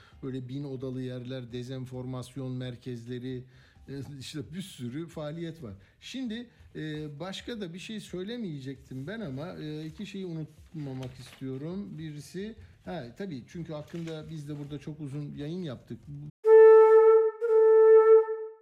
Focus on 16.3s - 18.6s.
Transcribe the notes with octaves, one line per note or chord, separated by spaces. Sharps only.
A4
A#4
A4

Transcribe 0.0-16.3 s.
Böyle bin odalı yerler, dezenformasyon merkezleri, işte bir sürü faaliyet var. Şimdi e, başka da bir şey söylemeyecektim ben ama e, iki şeyi unutmamak istiyorum. Birisi Ha tabii çünkü hakkında biz de burada çok uzun yayın yaptık.